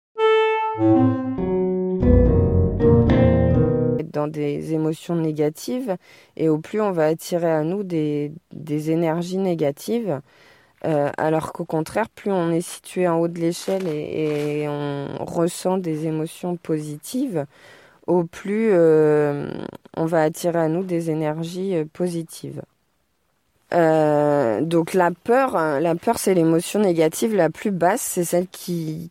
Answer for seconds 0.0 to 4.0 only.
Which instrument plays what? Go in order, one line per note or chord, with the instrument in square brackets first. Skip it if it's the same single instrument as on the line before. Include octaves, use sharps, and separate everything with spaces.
[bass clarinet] A4
A2
C4
[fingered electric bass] F#3
E1 A#1 F2 B3
F1 F#2 D#3
F1 A#2 D3 A#3
E2 A#2 A#3 C4
B2 D#3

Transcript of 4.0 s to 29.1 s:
être dans des émotions négatives et au plus on va attirer à nous des, énergies négatives. Euh, alors qu'au contraire, plus on est situé en haut de l'échelle et, on ressent des émotions positives, au plus euh, on va attirer à nous des énergies euh, positives. Euh, donc la peur, la peur c'est l'émotion négative la plus basse, c'est celle qui,